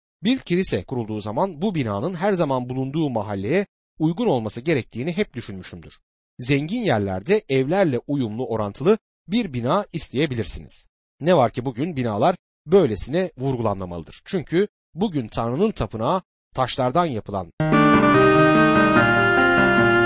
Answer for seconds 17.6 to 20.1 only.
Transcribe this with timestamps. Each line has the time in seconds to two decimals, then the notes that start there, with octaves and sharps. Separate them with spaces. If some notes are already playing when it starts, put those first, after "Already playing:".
Already playing: D#3
17.72 A3 D4
17.93 C2
18.03 D4
18.14 C3 D#4
18.35 D#3
18.55 A3
18.75 C2
18.96 A#2 F4
19.16 G3
19.37 C4
19.57 C2
19.78 A#2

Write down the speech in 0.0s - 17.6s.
Bir kilise kurulduğu zaman bu binanın her zaman bulunduğu mahalleye uygun olması gerektiğini hep düşünmüşümdür. Zengin yerlerde evlerle uyumlu orantılı bir bina isteyebilirsiniz. Ne var ki bugün binalar böylesine vurgulanmamalıdır. Çünkü bugün Tanrı'nın tapınağı taşlardan yapılan